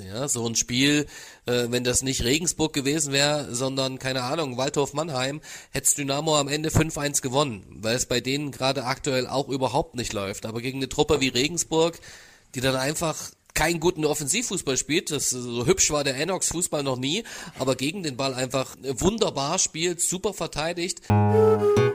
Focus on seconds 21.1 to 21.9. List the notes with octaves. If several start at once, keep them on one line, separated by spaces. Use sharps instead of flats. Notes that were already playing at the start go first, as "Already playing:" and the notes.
Already playing: G#2
A4
G#4
B2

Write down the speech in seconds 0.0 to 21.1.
Ja, so ein Spiel, äh, wenn das nicht Regensburg gewesen wäre, sondern keine Ahnung, Waldhof Mannheim, hätte Dynamo am Ende 5-1 gewonnen, weil es bei denen gerade aktuell auch überhaupt nicht läuft. Aber gegen eine Truppe wie Regensburg, die dann einfach keinen guten Offensivfußball spielt. Das so hübsch war der Enox Fußball noch nie, aber gegen den Ball einfach wunderbar spielt, super verteidigt.